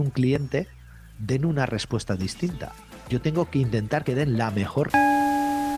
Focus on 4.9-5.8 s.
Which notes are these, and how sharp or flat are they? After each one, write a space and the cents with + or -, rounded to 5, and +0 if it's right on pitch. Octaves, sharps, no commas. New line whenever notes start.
D4 -20 G#5 -15